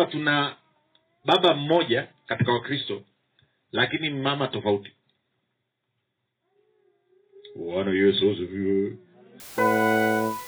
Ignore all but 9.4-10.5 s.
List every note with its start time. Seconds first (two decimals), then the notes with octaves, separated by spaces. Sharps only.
9.58 A2 B4 F#5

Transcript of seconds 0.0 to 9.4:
tuna baba mmoja katika wakristo lakini mama tofauti bwana yesu asifiwe.